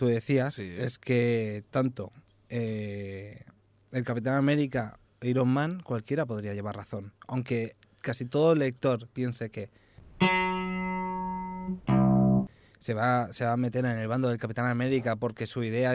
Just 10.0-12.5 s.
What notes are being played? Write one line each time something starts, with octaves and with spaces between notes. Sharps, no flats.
F#3
C2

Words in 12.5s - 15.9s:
se va, se va a meter en el bando del Capitán América porque su idea